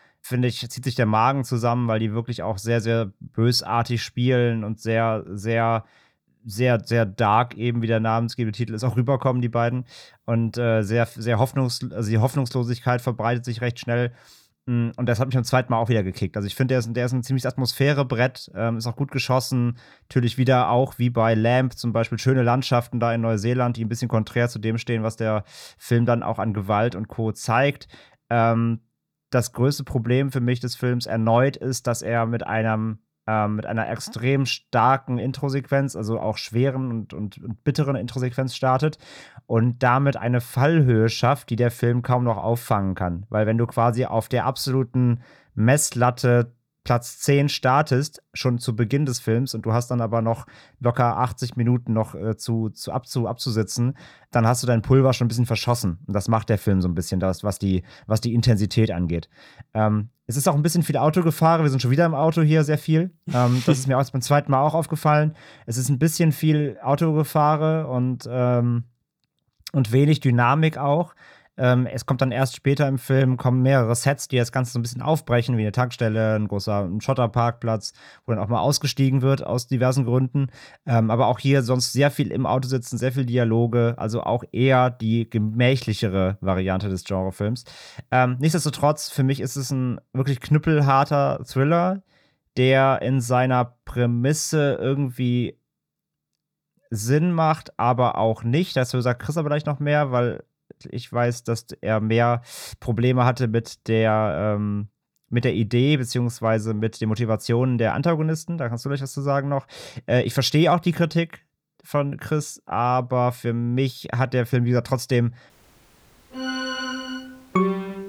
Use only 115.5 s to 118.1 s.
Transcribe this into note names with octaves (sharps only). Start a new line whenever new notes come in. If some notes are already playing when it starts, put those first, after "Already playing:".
C4 F#6
F#3 G3 C#6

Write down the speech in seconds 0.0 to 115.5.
finde ich, zieht sich der Magen zusammen, weil die wirklich auch sehr, sehr bösartig spielen und sehr, sehr, sehr, sehr dark, eben wie der namensgebende Titel ist, auch rüberkommen, die beiden. Und äh, sehr, sehr hoffnungs also die Hoffnungslosigkeit verbreitet sich recht schnell. Mm, und das hat mich beim zweiten Mal auch wieder gekickt. Also ich finde, der ist, der ist ein ziemlich Atmosphärebrett, ähm, ist auch gut geschossen. Natürlich wieder auch wie bei Lamp zum Beispiel schöne Landschaften da in Neuseeland, die ein bisschen konträr zu dem stehen, was der Film dann auch an Gewalt und Co. zeigt. Ähm, das größte Problem für mich des Films erneut ist, dass er mit einem ähm, mit einer extrem starken Introsequenz, also auch schweren und, und, und bitteren Introsequenz startet und damit eine Fallhöhe schafft, die der Film kaum noch auffangen kann. Weil wenn du quasi auf der absoluten Messlatte Platz 10 startest, schon zu Beginn des Films, und du hast dann aber noch locker 80 Minuten noch äh, zu, zu, abzu, abzusitzen, dann hast du dein Pulver schon ein bisschen verschossen. Und das macht der Film so ein bisschen, das, was die, was die Intensität angeht. Ähm, es ist auch ein bisschen viel Autogefahren. Wir sind schon wieder im Auto hier sehr viel. Ähm, das ist mir auch beim zweiten Mal auch aufgefallen. Es ist ein bisschen viel Autogefahren und, ähm, und wenig Dynamik auch. Ähm, es kommt dann erst später im Film, kommen mehrere Sets, die das Ganze so ein bisschen aufbrechen, wie eine Tankstelle, ein großer Schotterparkplatz, wo dann auch mal ausgestiegen wird aus diversen Gründen. Ähm, aber auch hier sonst sehr viel im Auto sitzen, sehr viel Dialoge, also auch eher die gemächlichere Variante des Genrefilms. Ähm, nichtsdestotrotz, für mich ist es ein wirklich knüppelharter Thriller, der in seiner Prämisse irgendwie Sinn macht, aber auch nicht. Dazu sagt Chris aber gleich noch mehr, weil ich weiß, dass er mehr Probleme hatte mit der, ähm, mit der Idee beziehungsweise mit den Motivationen der Antagonisten. Da kannst du gleich was zu sagen noch. Äh, ich verstehe auch die Kritik von Chris, aber für mich hat der Film, wie gesagt, trotzdem,